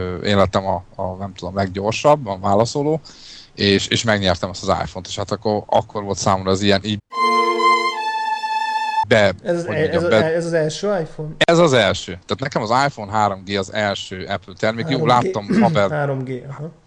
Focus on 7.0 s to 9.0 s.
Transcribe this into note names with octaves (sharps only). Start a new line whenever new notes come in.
A#3 F4 A4 C6
C6
A5